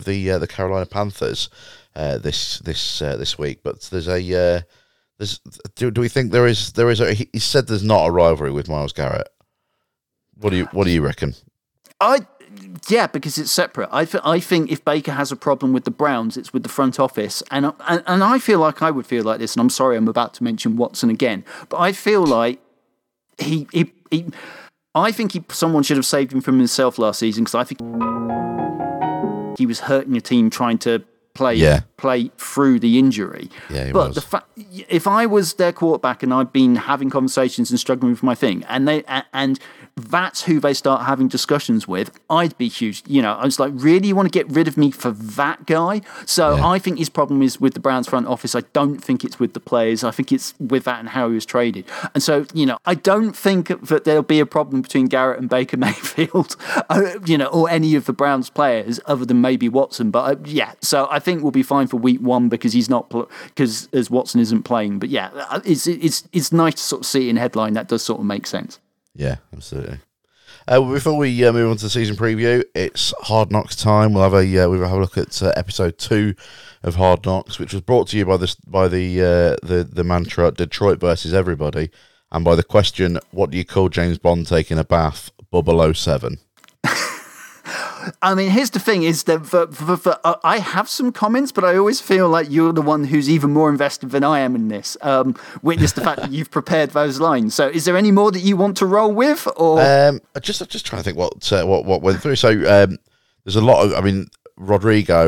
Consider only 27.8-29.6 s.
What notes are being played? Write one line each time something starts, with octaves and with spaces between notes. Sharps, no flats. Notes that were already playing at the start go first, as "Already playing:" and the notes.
Already playing: A#2 A#3
A#3
B5 D#6
A#2
F5 G#5
F3
D#3 F5 G#5
C#4 F5 G#5
D#3 F#5 A#5
G#3